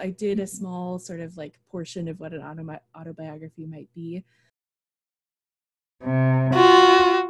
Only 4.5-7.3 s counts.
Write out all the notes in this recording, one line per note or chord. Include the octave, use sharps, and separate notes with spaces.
C3
F4 F#4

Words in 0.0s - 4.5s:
I did a mm-hmm. small sort of like portion of what an auto, autobiography might be